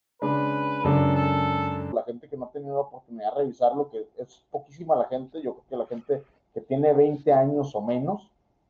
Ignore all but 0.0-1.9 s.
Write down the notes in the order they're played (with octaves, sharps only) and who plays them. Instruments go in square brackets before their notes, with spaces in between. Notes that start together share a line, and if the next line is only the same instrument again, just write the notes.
[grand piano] C#3 G#3 D4 [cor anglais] B4
[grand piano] F#2 C#3 G#3 D4 [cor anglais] A4
[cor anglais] A4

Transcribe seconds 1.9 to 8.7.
la gente que no ha tenido la oportunidad de revisarlo, que es poquísima la gente, yo creo que la gente que tiene 20 años o menos,